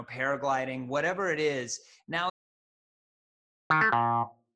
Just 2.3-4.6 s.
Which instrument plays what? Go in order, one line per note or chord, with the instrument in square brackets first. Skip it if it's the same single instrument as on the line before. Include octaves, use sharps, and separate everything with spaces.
[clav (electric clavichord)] D#3
A3
A#2